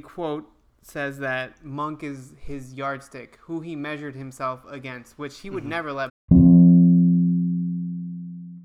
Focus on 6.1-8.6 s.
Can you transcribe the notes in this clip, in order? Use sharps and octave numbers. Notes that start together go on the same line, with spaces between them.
F3 C4